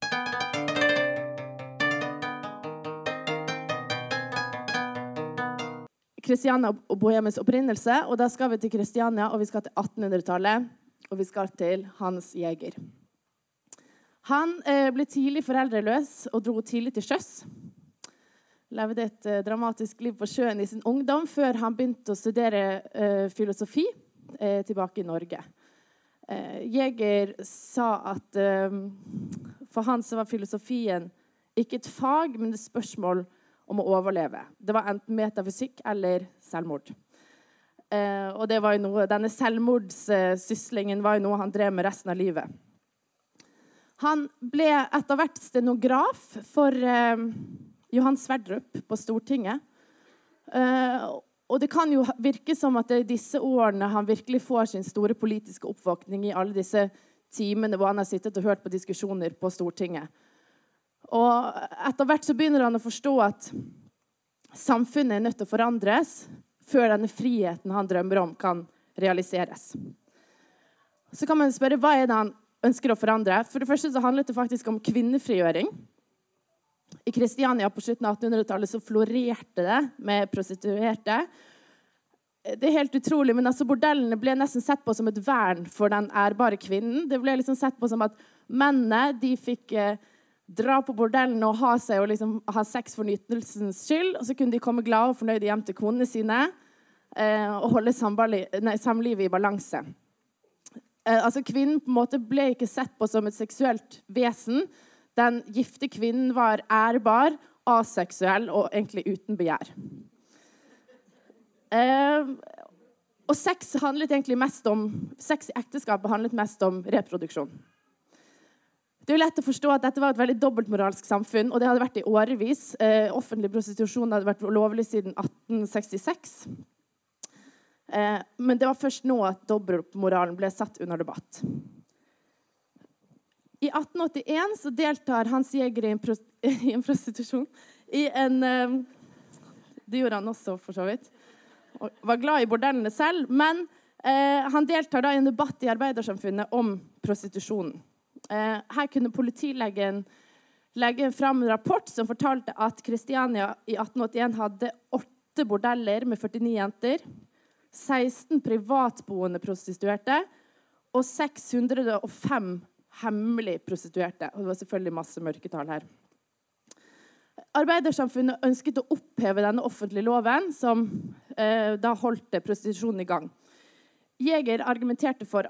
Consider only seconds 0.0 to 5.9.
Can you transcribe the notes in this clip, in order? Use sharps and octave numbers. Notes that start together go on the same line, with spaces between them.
G#5
B3 G5
G#5
B3
G5
D3 F5
D#5
D3 C5
D5
C5
C3 D5
C3
C3
C3
D3 D5
F5
B3 D#5
B3 G5
G#3
D#3
D#3
C4 D#5
D#3 F5
C4 G5
B2 D#5
B2 G5
C4 G#5
B3 G#5
B2
G#5
B3 G5
B2
D#3
B3
D#3 F5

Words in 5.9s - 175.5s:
Kristiania og bohemens opprinnelse. Og da skal vi til Kristiania, og vi skal til 1800-tallet. Og vi skal til Hans Jæger. Han eh, ble tidlig foreldreløs og dro tidlig til sjøs. Levde et eh, dramatisk liv på sjøen i sin ungdom før han begynte å studere eh, filosofi tilbake i Norge. Jæger sa at for han så var filosofien ikke et fag, men et spørsmål om å overleve. Det var enten metafysikk eller selvmord. og noe, Denne selvmordssyslingen var jo noe han drev med resten av livet. Han ble etter hvert stenograf for eh, Johan Sverdrup på Stortinget. Eh, og det kan jo virke som at det er disse årene han virkelig får sin store politiske oppvåkning i alle disse timene hvor han har sittet og hørt på diskusjoner på Stortinget. Og etter hvert så begynner han å forstå at samfunnet er nødt til å forandres før denne friheten han drømmer om, kan realiseres. Så kan man spørre hva er det han ønsker å forandre. For det første så handlet det faktisk om kvinnefrigjøring. I Kristiania på slutten av 1800-tallet så florerte det med prostituerte. Det er helt utrolig, men altså Bordellene ble nesten sett på som et vern for den ærbare kvinnen. Det ble liksom sett på som at mennene de fikk eh, dra på bordellene og ha seg og liksom ha sex for nytelsens skyld. Og så kunne de komme glade og fornøyde hjem til konene sine eh, og holde samlivet i balanse. Eh, altså Kvinnen på en måte ble ikke sett på som et seksuelt vesen. Den gifte kvinnen var ærbar, aseksuell og egentlig uten begjær. Eh, og sex handlet egentlig mest om sex i ekteskapet handlet mest om reproduksjon. Det er jo lett å forstå at Dette var et veldig dobbeltmoralsk samfunn, og det hadde vært i årevis. Eh, offentlig prostitusjon hadde vært lovlig siden 1866. Eh, men det var først nå at dobbeltmoralen ble satt under debatt. I 1881 så deltar Hans Jæger i i en prostitusjon i en eh, Det gjorde han også, for så vidt. Og var glad i bordellene selv. Men eh, han deltar da i en debatt i arbeidersamfunnet om prostitusjonen. Eh, her kunne politilegen legge fram en rapport som fortalte at Kristiania i 1881 hadde åtte bordeller med 49 jenter. 16 privatboende prostituerte og 605 hemmelig prostituerte. Og det var selvfølgelig masse mørketall her. Arbeidersamfunnet ønsket å oppheve denne offentlige loven, som eh, da holdt prostitusjonen i gang. Jeger argumenterte for